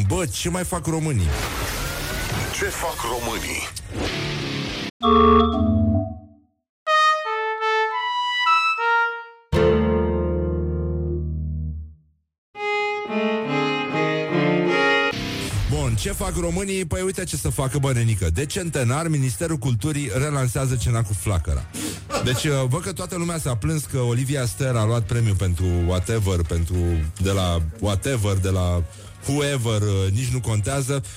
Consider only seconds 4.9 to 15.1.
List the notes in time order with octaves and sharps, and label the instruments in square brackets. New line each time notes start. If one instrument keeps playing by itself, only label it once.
[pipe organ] D#2 A#3 G#4 A4 C#6 D6
E2 G2 A3 B3
[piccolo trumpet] D#5
A4
A4
B5
E6
A#4
[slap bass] D#2 G3 [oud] D#3 F3 A3
[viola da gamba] G#4
G#3 A3
D3 C4 G#4
D#3 G#4
D3 F3 D#4
C#4 G#4 A#4